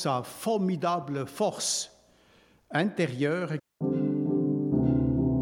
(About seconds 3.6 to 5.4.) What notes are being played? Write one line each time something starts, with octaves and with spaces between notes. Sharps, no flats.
D3 G3 C4 G4
D3 G3 C4 G4
D2 C3 E3
C3 E3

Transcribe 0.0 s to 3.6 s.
sa formidable force intérieure